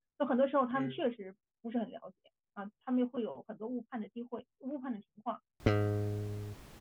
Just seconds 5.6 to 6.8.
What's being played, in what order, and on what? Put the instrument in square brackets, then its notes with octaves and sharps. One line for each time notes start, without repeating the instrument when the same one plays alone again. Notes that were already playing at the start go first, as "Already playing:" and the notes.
[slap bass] G#2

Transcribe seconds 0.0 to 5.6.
就很多时候他们确实不是很了解啊，他们会有很多误判的机会、误判的情况。